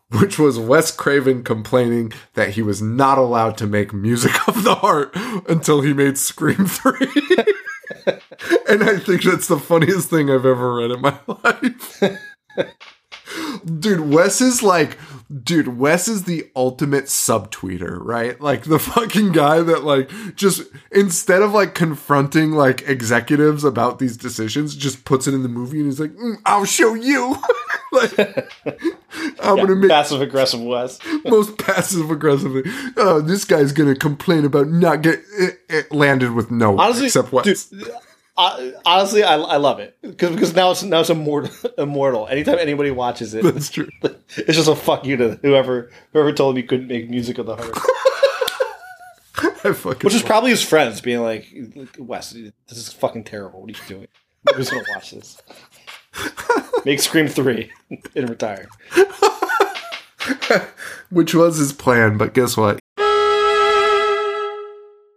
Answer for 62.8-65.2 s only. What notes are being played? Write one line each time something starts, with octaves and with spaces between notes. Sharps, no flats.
G#4 E5